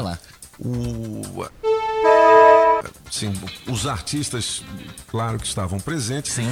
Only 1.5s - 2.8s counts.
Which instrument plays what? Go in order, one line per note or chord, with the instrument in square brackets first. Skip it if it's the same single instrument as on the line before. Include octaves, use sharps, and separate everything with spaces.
[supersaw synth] A4
[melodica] E4 [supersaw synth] A4 D#5